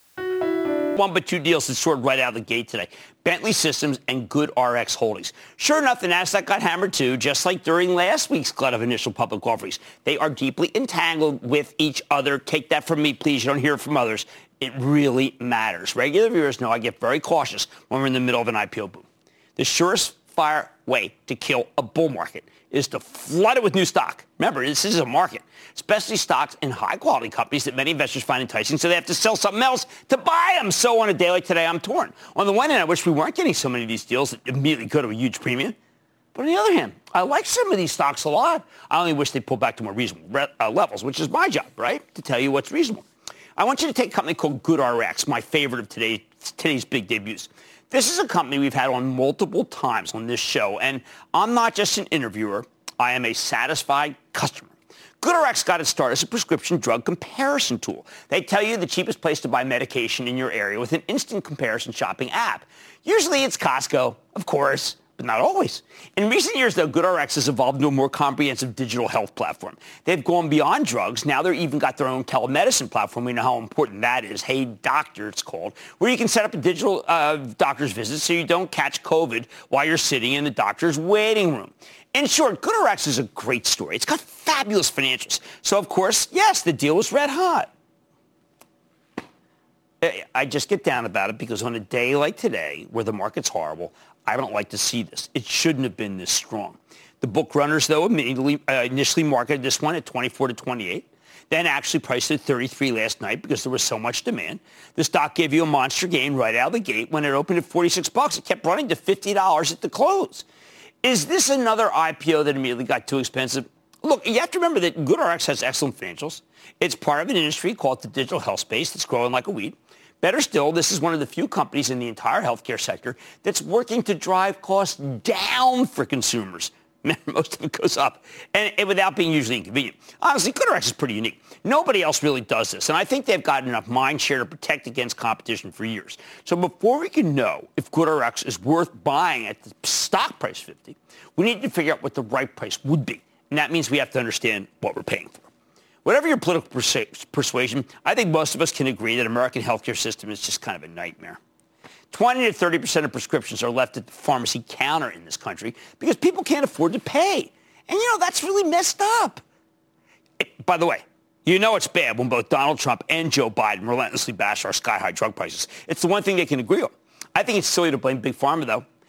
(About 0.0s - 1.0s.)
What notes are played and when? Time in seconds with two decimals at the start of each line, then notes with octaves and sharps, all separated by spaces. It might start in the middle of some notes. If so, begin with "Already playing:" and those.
0.17 F#4
0.41 E4
0.65 D4